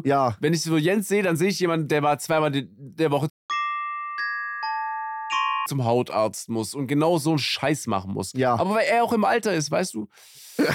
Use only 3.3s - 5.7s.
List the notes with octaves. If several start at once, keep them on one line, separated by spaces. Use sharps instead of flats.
D6 A#6 C7 E7
G#6 A#6
A5
C6 C#6 A#6 D7 D#7 F7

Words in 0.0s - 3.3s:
Ja. Wenn ich so Jens sehe, dann sehe ich jemanden, der war zweimal die, der Woche